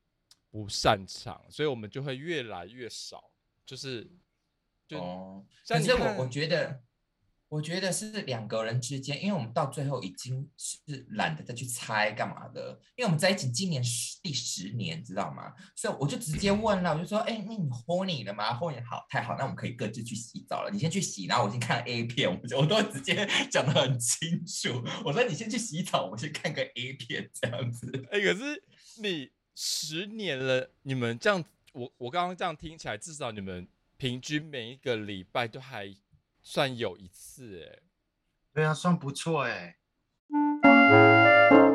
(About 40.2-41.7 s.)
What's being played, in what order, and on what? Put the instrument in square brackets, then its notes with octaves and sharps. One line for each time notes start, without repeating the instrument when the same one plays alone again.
[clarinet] D4
[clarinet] A#3 [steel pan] C#4 [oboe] F5
[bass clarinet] A2 [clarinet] G#4
[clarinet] D5
[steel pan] C#4 D#4 [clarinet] A4 [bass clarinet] C5